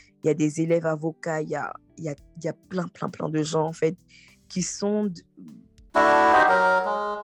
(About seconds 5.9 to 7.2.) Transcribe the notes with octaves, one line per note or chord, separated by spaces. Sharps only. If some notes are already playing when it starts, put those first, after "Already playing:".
A3 D4 E4 F#4
D#4 F#4 G4 C5
F#3 A#4
G#3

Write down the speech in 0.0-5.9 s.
Il y a des élèves avocats. Il y a, il y a, il y a plein, plein, plein de gens, en fait, qui sont